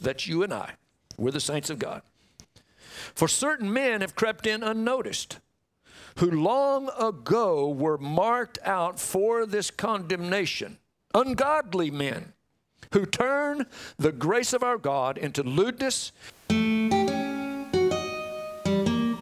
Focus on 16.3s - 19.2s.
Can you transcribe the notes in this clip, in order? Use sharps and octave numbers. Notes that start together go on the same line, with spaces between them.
A3
G4
C#4
F#4
D#5
G3
A#3